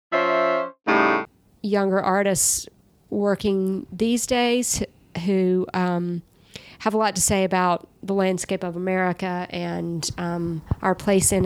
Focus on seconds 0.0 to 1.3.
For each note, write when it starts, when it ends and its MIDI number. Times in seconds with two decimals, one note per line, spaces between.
0.12 0.62 53
0.12 0.62 61
0.12 0.62 72
0.12 0.62 76
0.87 1.16 45
0.87 1.16 49
0.87 1.16 55
0.87 1.16 57
0.87 1.16 63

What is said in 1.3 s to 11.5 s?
younger artists working these days who um, have a lot to say about the landscape of America and um, our place in